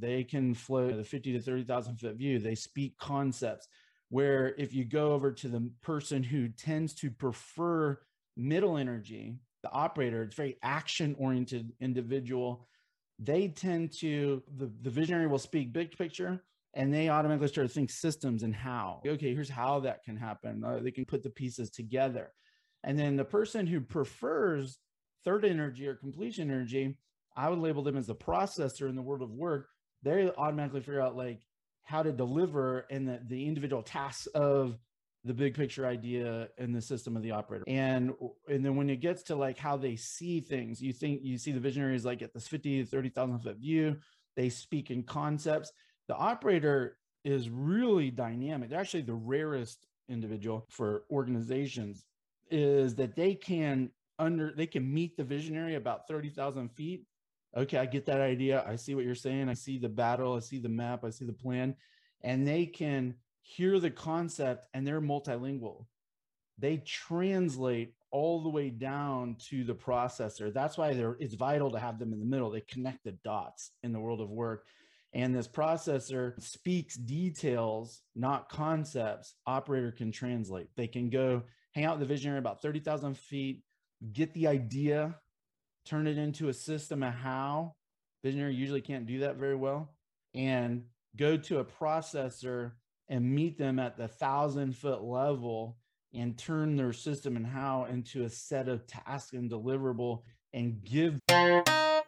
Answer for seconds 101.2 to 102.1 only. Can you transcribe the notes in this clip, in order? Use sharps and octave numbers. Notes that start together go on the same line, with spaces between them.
F3
D#4